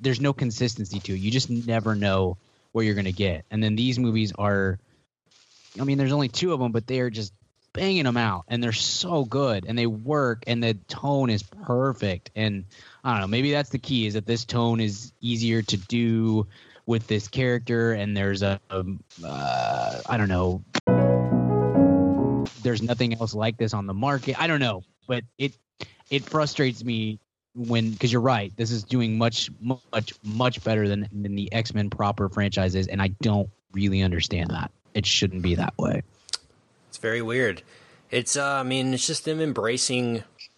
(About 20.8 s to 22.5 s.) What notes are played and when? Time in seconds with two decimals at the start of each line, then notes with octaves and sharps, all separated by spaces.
20.87 B1 B2 B4
20.98 C#5
21.09 B4
21.31 B1 B2
21.49 G#4
21.61 B4
21.74 G#1 F#2 D#3 C#4 C#5
22.18 C#2 B2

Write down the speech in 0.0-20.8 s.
There's no consistency to it. You just never know what you're going to get. And then these movies are, I mean, there's only two of them, but they are just banging them out, and they're so good, and they work, and the tone is perfect. And I don't know, maybe that's the key is that this tone is easier to do with this character, and there's a, um, uh, I don't know,